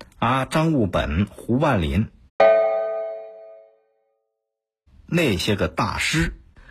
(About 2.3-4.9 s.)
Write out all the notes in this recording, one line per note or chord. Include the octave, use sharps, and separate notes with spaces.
A4 C#5 E5 F5 G5